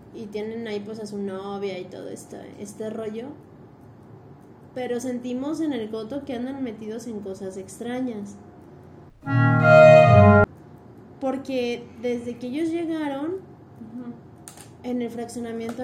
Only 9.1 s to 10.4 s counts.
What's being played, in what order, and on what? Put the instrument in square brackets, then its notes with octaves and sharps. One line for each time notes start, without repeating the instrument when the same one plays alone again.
[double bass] A#2 D#3 [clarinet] C#4
[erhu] D#5 [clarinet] F5
[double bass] G2 G#3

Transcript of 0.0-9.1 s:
y tienen ahí pues a su novia y todo este, este rollo. Pero sentimos en el coto que andan metidos en cosas extrañas.